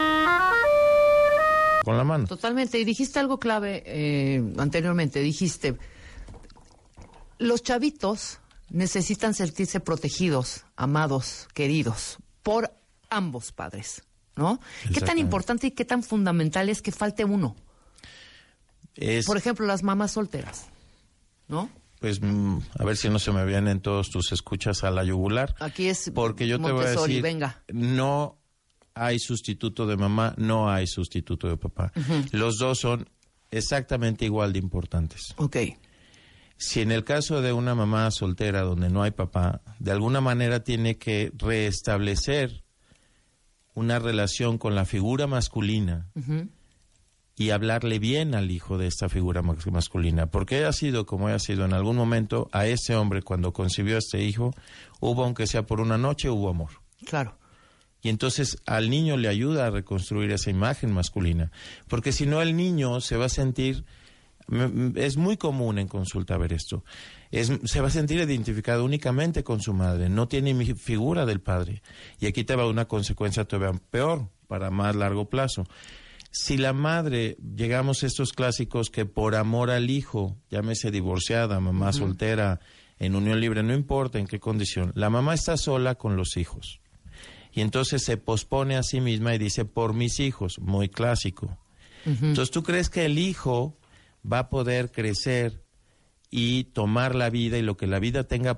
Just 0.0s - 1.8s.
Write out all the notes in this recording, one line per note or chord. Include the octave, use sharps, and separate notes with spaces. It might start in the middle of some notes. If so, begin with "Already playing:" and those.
Already playing: D#4
F4
F#4
A#4
D5
D5
D#5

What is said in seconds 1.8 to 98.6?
con la mano. Totalmente. Y dijiste algo clave eh, anteriormente. Dijiste, los chavitos necesitan sentirse protegidos, amados, queridos por ambos padres, ¿no? ¿Qué tan importante y qué tan fundamental es que falte uno? Es, Por ejemplo, las mamás solteras, ¿no? pues, mm, a ver si no se me vienen todos tus escuchas a la yugular. Aquí es Porque yo te voy a decir, venga. no hay sustituto de mamá, no hay sustituto de papá. Los dos son exactamente igual de importantes. Ok. Si en el caso de una mamá soltera donde no hay papá, de alguna manera tiene que restablecer una relación con la figura masculina y hablarle bien al hijo de esta figura mas- masculina, porque ha sido como ha sido en algún momento a ese hombre cuando concibió a este hijo, hubo aunque sea por una noche, hubo amor. Claro. Y entonces al niño le ayuda a reconstruir esa imagen masculina. Porque si no, el niño se va a sentir. Es muy común en consulta ver esto. Es, se va a sentir identificado únicamente con su madre. No tiene mi figura del padre. Y aquí te va una consecuencia todavía peor, para más largo plazo. Si la madre, llegamos a estos clásicos que por amor al hijo, llámese divorciada, mamá soltera, en unión libre, no importa en qué condición, la mamá está sola con los hijos. Y entonces se pospone a sí misma y dice por mis hijos, muy clásico. Entonces tú crees que el hijo va a poder crecer y tomar la vida y lo que la vida tenga